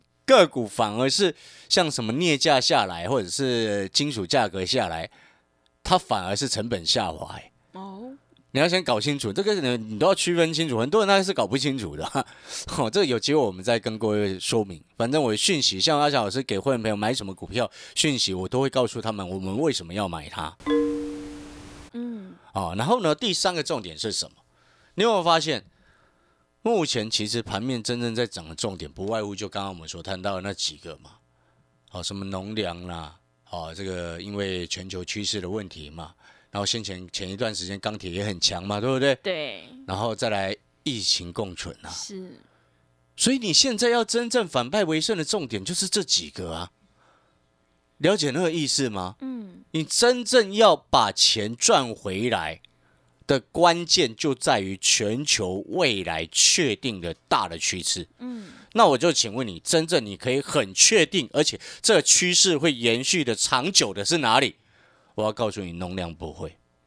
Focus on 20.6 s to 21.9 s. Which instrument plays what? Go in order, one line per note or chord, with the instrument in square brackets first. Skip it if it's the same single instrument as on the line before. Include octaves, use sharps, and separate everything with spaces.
[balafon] D4 A#4